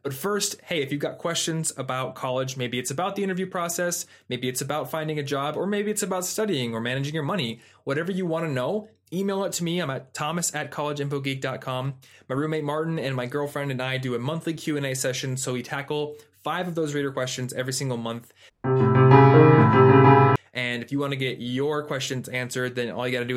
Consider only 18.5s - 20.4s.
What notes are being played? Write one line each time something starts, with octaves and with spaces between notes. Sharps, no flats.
C3
A2
C3
C#3
D#3
A2
C3
C#3
C#3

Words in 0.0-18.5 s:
But first, hey, if you've got questions about college, maybe it's about the interview process, maybe it's about finding a job, or maybe it's about studying or managing your money, whatever you want to know, email it to me. I'm at thomas at collegeinfogeek.com. My roommate Martin and my girlfriend and I do a monthly Q&A session. So we tackle five of those reader questions every single month.